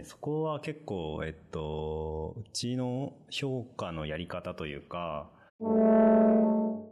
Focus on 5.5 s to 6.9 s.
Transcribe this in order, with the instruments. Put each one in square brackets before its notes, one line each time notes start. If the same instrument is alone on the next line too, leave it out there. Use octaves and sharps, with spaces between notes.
[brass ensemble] G2 F#3 G#3 A3